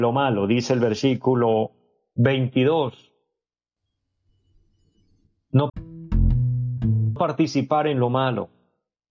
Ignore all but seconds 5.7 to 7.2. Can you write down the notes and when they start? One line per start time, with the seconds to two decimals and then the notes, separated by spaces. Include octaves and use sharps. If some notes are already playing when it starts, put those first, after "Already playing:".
5.76 E3
6.12 F1 E2
6.30 B2
6.82 A2 D#3